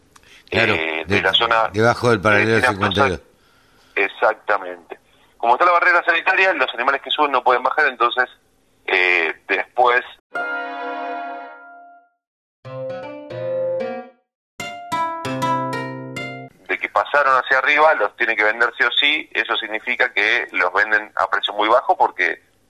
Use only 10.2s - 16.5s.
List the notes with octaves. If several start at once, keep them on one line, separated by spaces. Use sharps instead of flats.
C#4 D#4 B4 F5
C3
F#3
D4
B2 F3
A#3 B3
F5
E4
C3
E4
A#4
F5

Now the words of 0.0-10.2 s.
Claro, eh, de, de- la zona... debajo del paralelo de la 52. plaza- Exactamente. Como está la barrera sanitaria, los animales que suben no pueden bajar, entonces eh, después